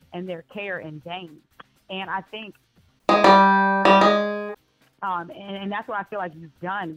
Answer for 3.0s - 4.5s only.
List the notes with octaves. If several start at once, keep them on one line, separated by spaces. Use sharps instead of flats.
G#3
G3
G3
G#3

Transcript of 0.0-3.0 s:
and their care and vain. And I think,